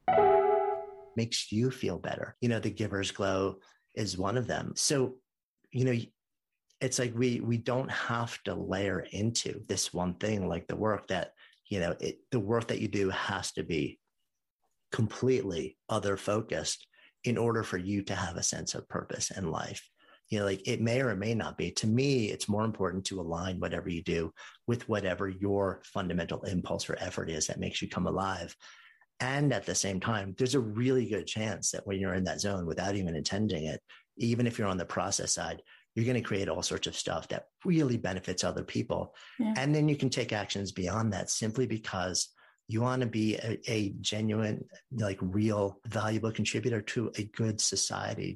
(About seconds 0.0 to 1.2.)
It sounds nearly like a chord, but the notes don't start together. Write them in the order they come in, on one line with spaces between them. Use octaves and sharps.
F#5 E5 G#4 G4